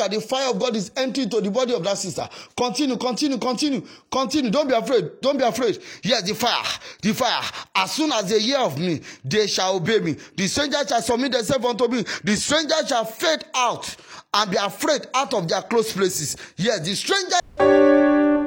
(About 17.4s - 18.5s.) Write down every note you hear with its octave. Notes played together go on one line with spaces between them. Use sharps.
D4 G4 C#5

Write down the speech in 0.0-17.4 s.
at the fire of God is entering to the body of that sister. Continue, continue, continue, continue. Don't be afraid. Don't be afraid. Yes, the fire, the fire. As soon as they hear of me, they shall obey me. The strangers shall submit themselves unto me. The strangers shall fade out and be afraid out of their close places. Yes, the stranger